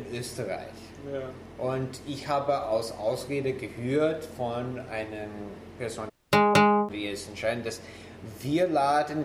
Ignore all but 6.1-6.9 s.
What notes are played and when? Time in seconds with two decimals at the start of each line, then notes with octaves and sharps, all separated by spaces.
6.33 G#3
6.55 G#3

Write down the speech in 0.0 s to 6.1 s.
in Österreich. Ja. Und ich habe aus Ausrede gehört von einer Person,